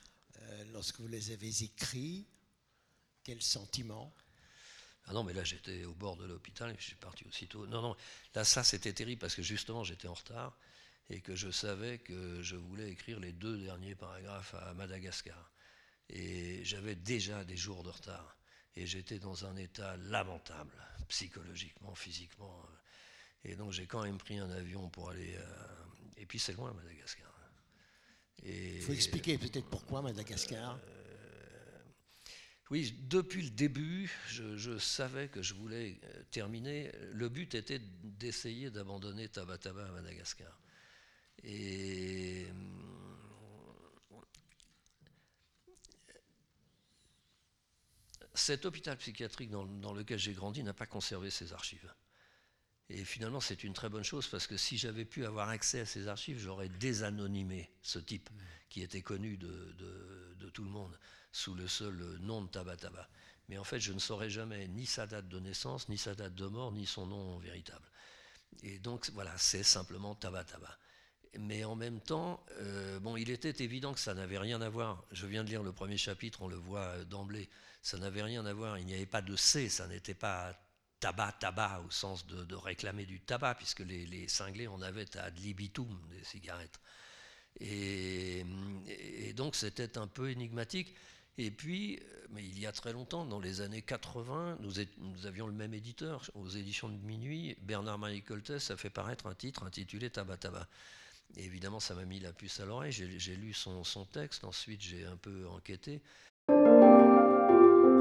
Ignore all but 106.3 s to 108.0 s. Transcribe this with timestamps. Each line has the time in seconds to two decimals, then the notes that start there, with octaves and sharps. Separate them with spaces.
106.48 D4 C5 D5
106.65 A#3 A#4
106.82 C4 G4 G5
106.99 G4 G5
107.16 F5
107.49 F4 G4 G5
107.83 C4